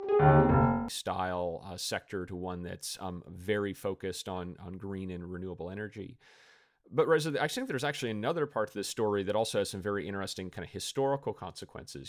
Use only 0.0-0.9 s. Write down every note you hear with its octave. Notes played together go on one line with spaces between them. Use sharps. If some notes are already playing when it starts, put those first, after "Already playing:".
Already playing: G4
G#4
D#2 D#3
G4
C4
F1 A#3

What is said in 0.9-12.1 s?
style uh, sector to one that's um, very focused on on green and renewable energy. But I think there's actually another part to this story that also has some very interesting kind of historical consequences.